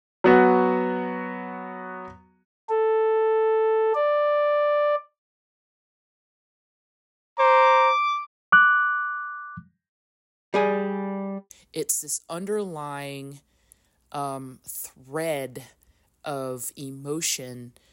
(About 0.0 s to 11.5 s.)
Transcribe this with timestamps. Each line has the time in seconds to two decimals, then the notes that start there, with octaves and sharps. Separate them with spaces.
0.24 F#3 B3 F#4
2.69 A4
3.94 D5
7.39 C5 A#5 D6
8.52 D6 F#6
10.54 G3 G#4 G#5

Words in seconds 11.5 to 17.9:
It's this underlying um, thread of emotion